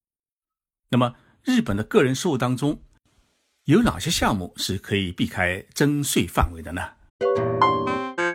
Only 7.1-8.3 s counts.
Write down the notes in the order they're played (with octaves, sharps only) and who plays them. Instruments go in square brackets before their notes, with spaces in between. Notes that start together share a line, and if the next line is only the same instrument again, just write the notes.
[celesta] G4 C#5 C#6 [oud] B4 F5
[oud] E2 G2 A#2
[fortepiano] C6
[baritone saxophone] C4
[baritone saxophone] F3 [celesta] G6 G#6 C#7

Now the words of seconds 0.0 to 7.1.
那么，日本的个人收入当中，有哪些项目是可以避开征税范围的呢？